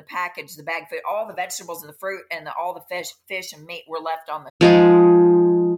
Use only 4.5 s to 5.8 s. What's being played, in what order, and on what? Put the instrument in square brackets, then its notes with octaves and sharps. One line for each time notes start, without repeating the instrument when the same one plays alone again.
[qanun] F3 G#3 D#4 G#4